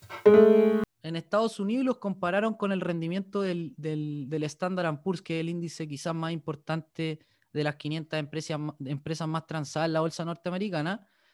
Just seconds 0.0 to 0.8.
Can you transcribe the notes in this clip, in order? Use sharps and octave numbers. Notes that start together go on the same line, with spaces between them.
G#3
A3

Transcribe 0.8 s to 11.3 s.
en Estados Unidos y los compararon con el rendimiento del, del, Standard Poor's, que es el índice quizás más importante de las 500 empresas, empresas más transadas en la bolsa norteamericana,